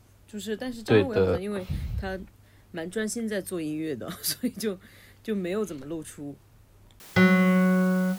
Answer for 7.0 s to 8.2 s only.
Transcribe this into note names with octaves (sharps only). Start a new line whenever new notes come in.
F#3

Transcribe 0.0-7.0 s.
就是，但是张伟对的好像因为他蛮专心在做音乐的， 所以就就没有怎么露出。